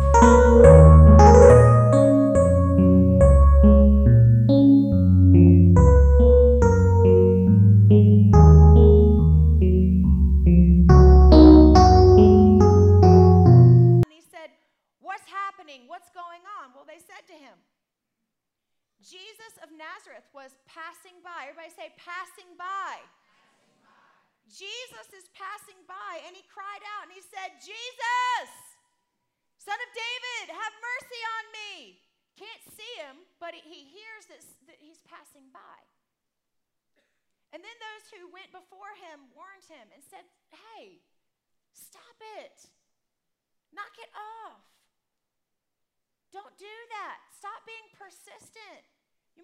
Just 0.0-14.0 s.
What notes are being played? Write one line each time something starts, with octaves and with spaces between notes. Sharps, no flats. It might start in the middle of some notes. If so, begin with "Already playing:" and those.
Already playing: C#2 C#5
A#4
A#3 B4
D#2 C#5
G#3
G#4
A#4
B4
C#5
A#2 D#5
C#4 C#5
F2 C#5
F#3
C#2 C#5
G#3
A#2
C#4
F#2
F3
C#2 B4
A#3
F#2 A#4
F#3
G#2
G#3
D#2 G#4
A#3
D#2
F#3
C#2
F3
C#2 F#4
A#3 D#4
F#2 F#4
G#3
F#2 G#4
F3 F#4
B2 F4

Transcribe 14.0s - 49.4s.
And he said, What's happening? What's going on? Well, they said to him, Jesus of Nazareth was passing by. Everybody say, passing by. passing by. Jesus is passing by, and he cried out and he said, Jesus, son of David, have mercy on me. Can't see him, but he hears that he's passing by. And then those who went before him warned him and said, Hey, stop it. Knock it off. Don't do that. Stop being persistent. You